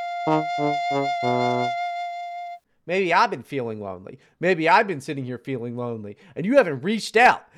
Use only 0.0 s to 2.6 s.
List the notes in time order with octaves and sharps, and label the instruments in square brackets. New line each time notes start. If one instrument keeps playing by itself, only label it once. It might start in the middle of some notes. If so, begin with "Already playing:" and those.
Already playing: [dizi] F5
[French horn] D#3
D3
C#3
B2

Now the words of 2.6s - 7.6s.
Maybe I've been feeling lonely. Maybe I've been sitting here feeling lonely, and you haven't reached out.